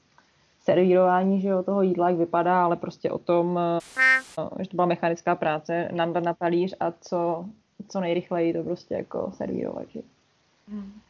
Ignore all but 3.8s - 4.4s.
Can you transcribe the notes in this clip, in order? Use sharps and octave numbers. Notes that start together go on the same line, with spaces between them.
C4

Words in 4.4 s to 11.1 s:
že to byla mechanická práce, nandat na talíř a co, co nejrychleji to prostě jako servírovat. Že? Hmm.